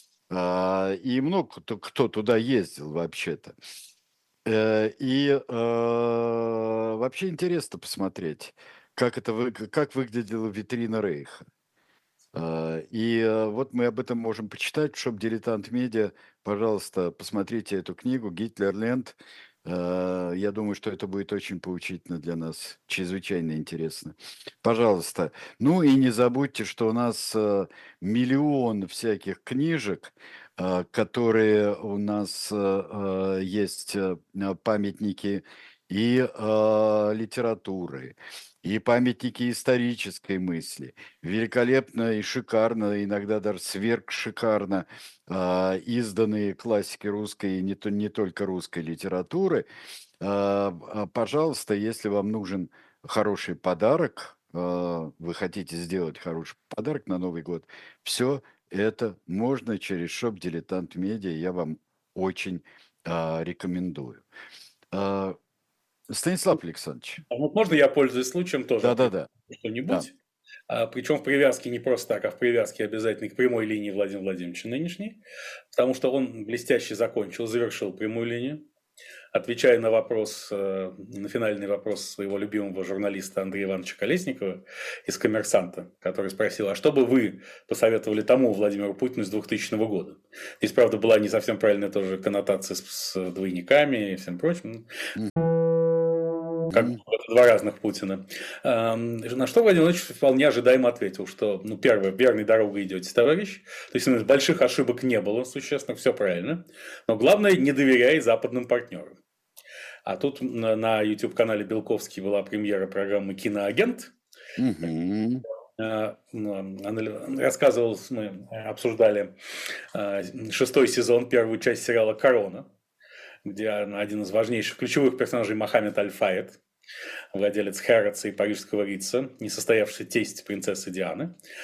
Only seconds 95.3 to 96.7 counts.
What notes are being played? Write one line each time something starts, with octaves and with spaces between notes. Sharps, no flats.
E3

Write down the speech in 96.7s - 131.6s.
как два разных Путина. На что Владимир Владимирович вполне ожидаемо ответил, что, ну, первое, верной дорогой идете, товарищ, то есть больших ошибок не было, существенно, все правильно, но главное, не доверяй западным партнерам. А тут на YouTube-канале Белковский была премьера программы «Киноагент». Угу. Рассказывал, мы обсуждали а, шестой сезон, первую часть сериала «Корона», где один из важнейших ключевых персонажей Мохаммед Аль-Фаед, владелец Хэротса и парижского Рица, несостоявшийся тесть принцессы Дианы.